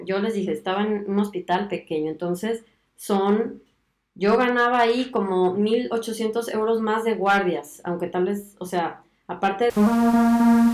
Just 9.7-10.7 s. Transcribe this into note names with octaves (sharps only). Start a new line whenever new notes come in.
G#3
A#3
A#3
A#3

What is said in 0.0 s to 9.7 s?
Yo les dije, estaba en un hospital pequeño, entonces son, yo ganaba ahí como 1.800 euros más de guardias, aunque tal vez, o sea, aparte